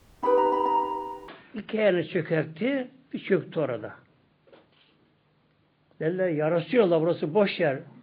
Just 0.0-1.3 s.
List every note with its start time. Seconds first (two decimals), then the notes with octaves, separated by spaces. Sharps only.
0.23 D#4 G4 B4 B5
0.37 A#5
0.52 B5
0.66 A#5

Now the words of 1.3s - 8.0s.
İki yerini çökertti. Bir çöktü orada. Dediler yarasıyorlar burası boş yer.